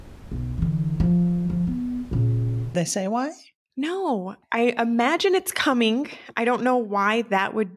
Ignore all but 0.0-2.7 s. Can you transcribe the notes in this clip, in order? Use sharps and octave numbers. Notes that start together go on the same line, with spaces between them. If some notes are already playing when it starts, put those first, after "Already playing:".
B1
D3 E3
F3
F3
B3
A#2 C#3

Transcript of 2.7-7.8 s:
they say why? No, I imagine it's coming. I don't know why that would